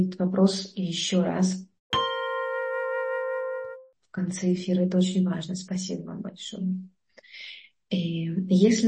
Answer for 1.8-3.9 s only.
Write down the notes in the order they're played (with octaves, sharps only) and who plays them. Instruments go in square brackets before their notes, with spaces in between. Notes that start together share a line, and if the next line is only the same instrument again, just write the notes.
[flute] A#4 [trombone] C5 [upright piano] C6 G7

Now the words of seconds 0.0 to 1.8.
этот вопрос еще раз